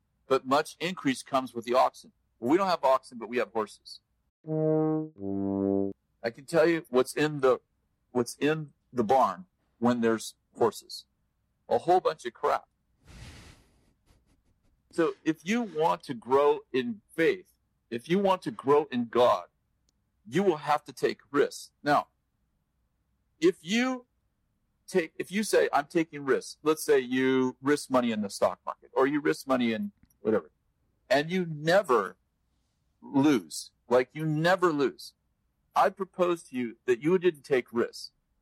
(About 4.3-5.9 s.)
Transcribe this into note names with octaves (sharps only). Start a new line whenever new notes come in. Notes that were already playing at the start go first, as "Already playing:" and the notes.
D#3
G2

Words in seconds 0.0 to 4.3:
But much increase comes with the oxen. We don't have oxen, but we have horses.